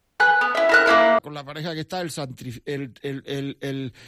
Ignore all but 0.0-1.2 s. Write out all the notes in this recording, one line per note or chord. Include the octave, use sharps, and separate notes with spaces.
B4 G#5 F#6
B3
E4 E5
E4 A#4 F#6
A#3 D4 E4 A#4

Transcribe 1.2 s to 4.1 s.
con la pareja que está, el, el-